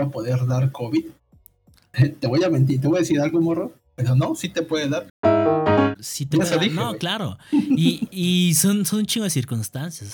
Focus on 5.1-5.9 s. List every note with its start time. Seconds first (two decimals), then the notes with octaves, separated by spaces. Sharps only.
5.23 G#2 E4
5.46 D#3
5.66 G#2 D#4
5.77 C#4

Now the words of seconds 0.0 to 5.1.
a poder dar COVID, te voy a mentir, te voy a decir algo, morro, pero no, sí te puede dar.